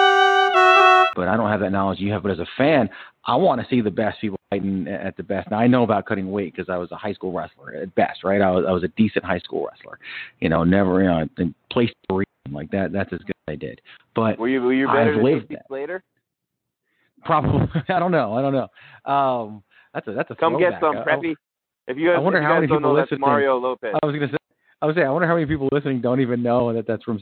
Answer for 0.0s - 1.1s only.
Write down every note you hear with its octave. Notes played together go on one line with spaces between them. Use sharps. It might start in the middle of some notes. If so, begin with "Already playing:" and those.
Already playing: G4 F#5
F#4 E5
G4
F#4